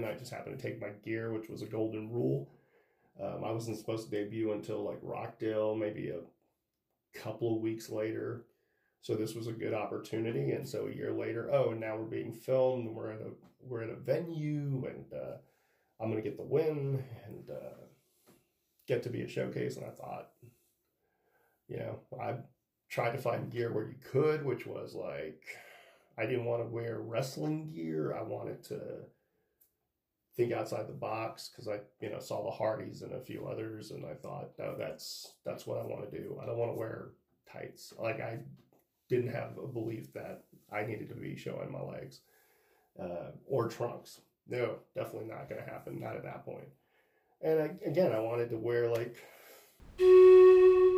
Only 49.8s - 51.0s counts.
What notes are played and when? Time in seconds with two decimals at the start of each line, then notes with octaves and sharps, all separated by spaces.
49.99 F#4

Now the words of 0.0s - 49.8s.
I just happened to take my gear, which was a golden rule. Um, I wasn't supposed to debut until like Rockdale, maybe a couple of weeks later. So this was a good opportunity. And so a year later, oh, and now we're being filmed. And we're at a we're at a venue, and uh, I'm gonna get the win and uh, get to be a showcase. And I thought, you know, I tried to find gear where you could, which was like I didn't want to wear wrestling gear. I wanted to think outside the box because I, you know, saw the Hardys and a few others, and I thought, no, that's that's what I want to do. I don't want to wear tights. Like I didn't have a belief that I needed to be showing my legs uh, or trunks. No, definitely not going to happen. Not at that point. And I, again, I wanted to wear like